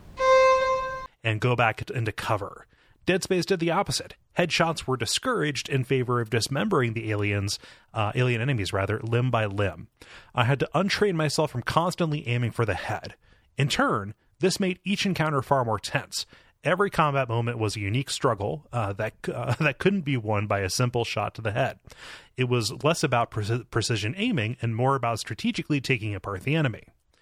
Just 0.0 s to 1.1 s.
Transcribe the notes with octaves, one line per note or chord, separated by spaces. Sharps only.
C5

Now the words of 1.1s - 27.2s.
and go back into cover. Dead Space did the opposite. Headshots were discouraged in favor of dismembering the aliens, uh, alien enemies rather, limb by limb. I had to untrain myself from constantly aiming for the head. In turn, this made each encounter far more tense. Every combat moment was a unique struggle uh, that uh, that couldn't be won by a simple shot to the head. It was less about preci- precision aiming and more about strategically taking apart the enemy.